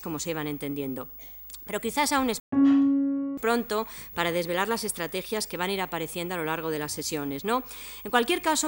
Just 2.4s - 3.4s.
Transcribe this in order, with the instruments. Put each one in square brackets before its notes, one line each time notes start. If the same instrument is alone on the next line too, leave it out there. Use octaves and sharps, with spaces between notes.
[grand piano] C#4